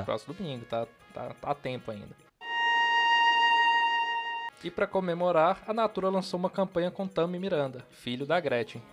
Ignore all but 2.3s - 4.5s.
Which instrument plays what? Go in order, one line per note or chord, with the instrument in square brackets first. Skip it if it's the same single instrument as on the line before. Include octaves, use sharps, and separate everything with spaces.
[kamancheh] A#5